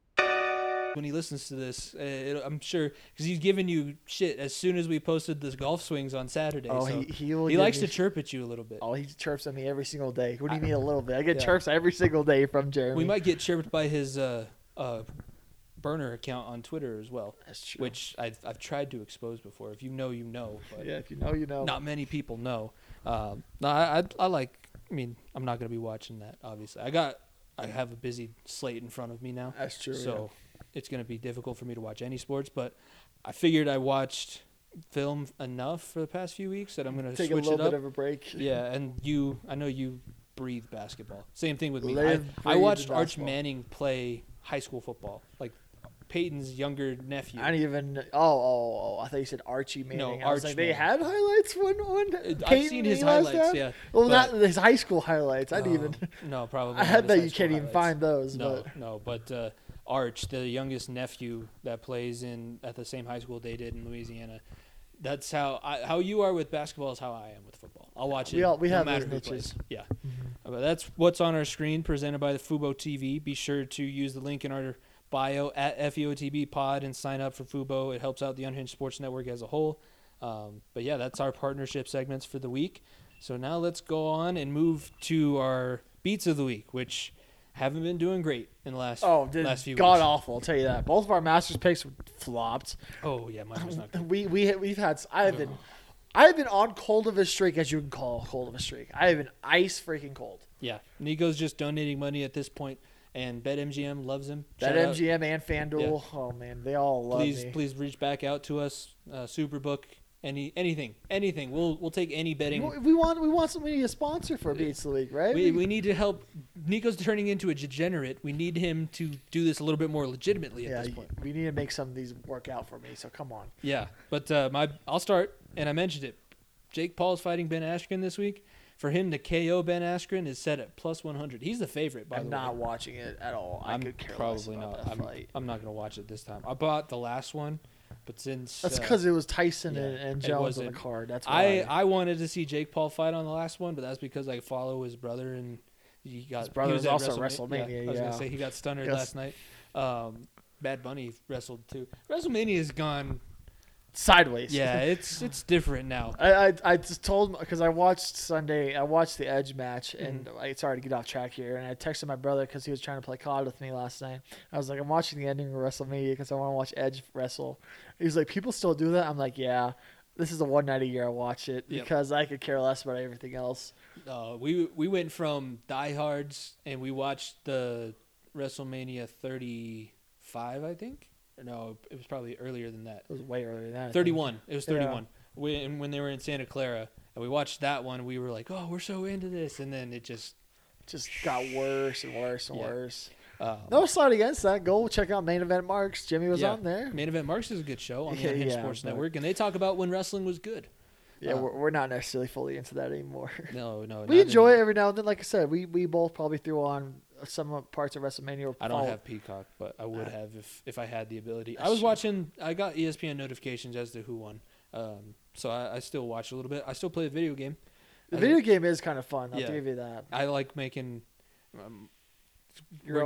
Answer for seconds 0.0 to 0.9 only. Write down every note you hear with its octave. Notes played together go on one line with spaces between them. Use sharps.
F#4 D5 D#5